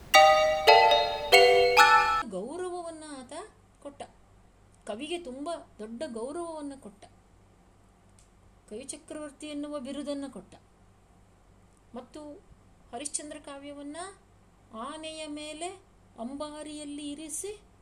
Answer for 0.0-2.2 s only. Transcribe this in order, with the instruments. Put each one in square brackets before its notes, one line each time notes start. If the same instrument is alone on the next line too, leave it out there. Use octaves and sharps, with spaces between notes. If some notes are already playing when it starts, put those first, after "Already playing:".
[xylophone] D#5 G5 D#6 B6 F7
A4 A#4 D5 F5 G5 A5
D5
G4 B4 F5 F#5 C#7 F7
G#5 A5 D6 E6 F#6 A6